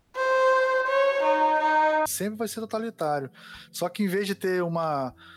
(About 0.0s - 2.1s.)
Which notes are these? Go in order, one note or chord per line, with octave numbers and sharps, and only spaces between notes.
C5
C#5
D#4
D#4